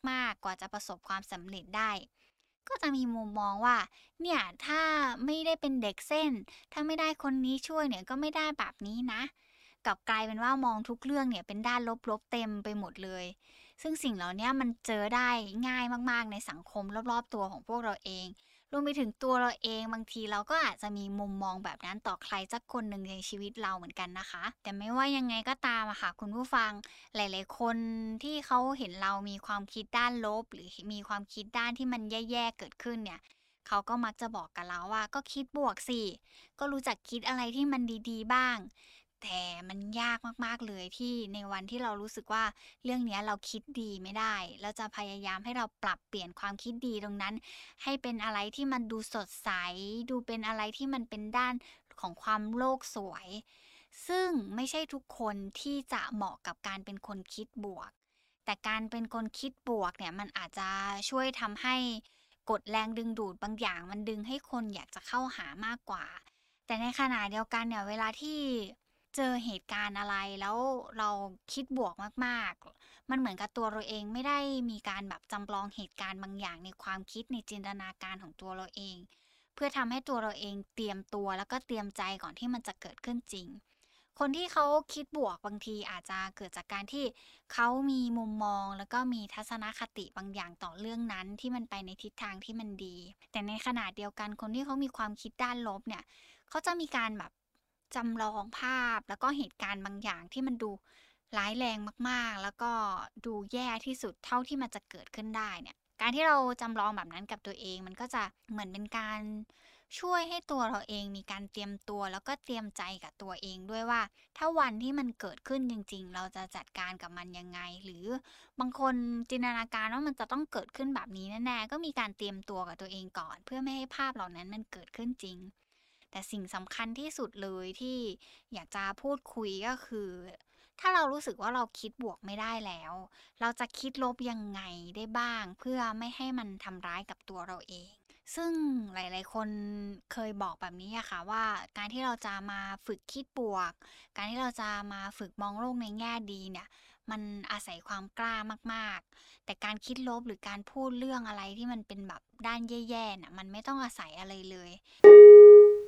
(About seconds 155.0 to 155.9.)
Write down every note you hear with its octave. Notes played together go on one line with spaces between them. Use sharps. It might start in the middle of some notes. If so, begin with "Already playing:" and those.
G#4